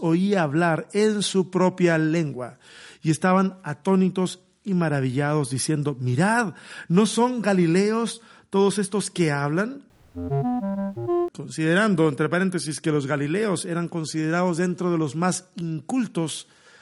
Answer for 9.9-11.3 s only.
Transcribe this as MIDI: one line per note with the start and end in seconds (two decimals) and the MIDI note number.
10.15 10.27 41
10.30 10.40 49
10.43 10.61 59
10.61 10.74 55
10.76 10.89 55
10.96 11.04 46
11.07 11.25 65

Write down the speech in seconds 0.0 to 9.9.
oía hablar en su propia lengua. Y estaban atónitos y maravillados diciendo, mirad, ¿no son galileos todos estos que hablan?